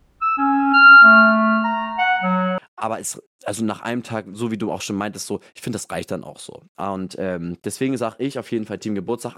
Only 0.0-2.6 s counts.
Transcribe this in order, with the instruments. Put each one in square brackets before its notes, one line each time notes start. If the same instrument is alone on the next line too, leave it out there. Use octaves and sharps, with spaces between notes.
[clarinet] E6
C#4
F6
A3
A#5
F#5
F#3